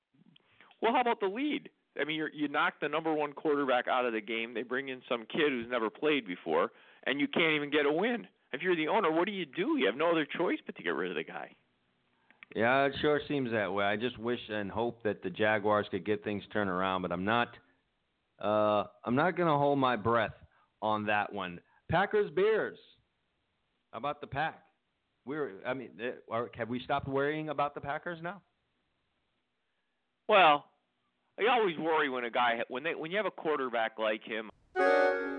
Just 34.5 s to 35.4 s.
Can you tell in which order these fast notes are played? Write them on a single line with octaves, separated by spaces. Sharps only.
F#4 G#4 C#4 A#4 D4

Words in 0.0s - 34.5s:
Well, how about the lead? I mean, you're, you knock the number one quarterback out of the game. They bring in some kid who's never played before, and you can't even get a win. If you're the owner, what do you do? You have no other choice but to get rid of the guy. Yeah, it sure seems that way. I just wish and hope that the Jaguars could get things turned around, but I'm not. Uh, I'm not going to hold my breath on that one. Packers Bears. How about the pack? We're. I mean, eh, have we stopped worrying about the Packers now? Well, I always worry when a guy when they when you have a quarterback like him.